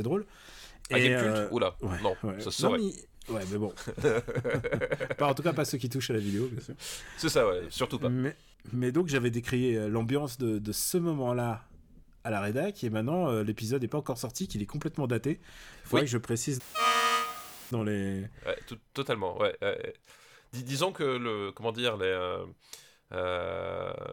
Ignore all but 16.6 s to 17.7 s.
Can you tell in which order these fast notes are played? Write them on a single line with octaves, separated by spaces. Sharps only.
D#5 A#3 B3